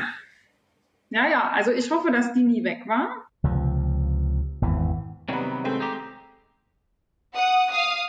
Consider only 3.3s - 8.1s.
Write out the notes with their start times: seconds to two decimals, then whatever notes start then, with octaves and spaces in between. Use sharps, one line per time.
3.44 C#2 C3 F3
4.62 G#1 E2 E3
5.29 C3 D#3 F#3 G3 B3
5.64 G#3 A3 C4
5.80 D#4 G4
7.35 F#5 D#6
7.71 F5 D#6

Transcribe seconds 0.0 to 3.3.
Ja. ja, ja, also ich hoffe, dass die nie weg war.